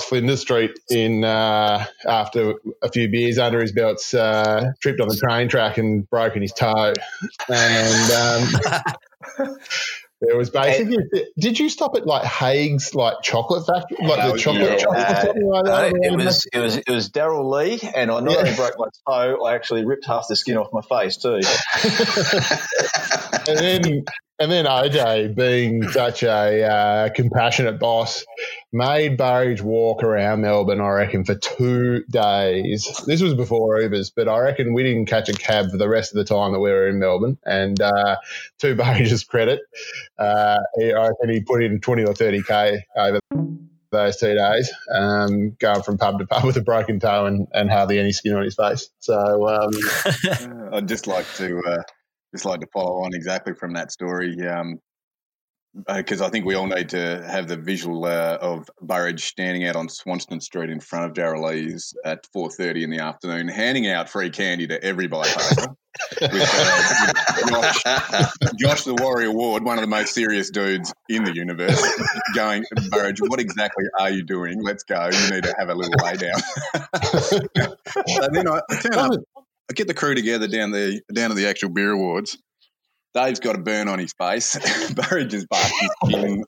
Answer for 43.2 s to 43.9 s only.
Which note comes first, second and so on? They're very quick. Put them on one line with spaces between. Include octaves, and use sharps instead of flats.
C#4 D#3 E3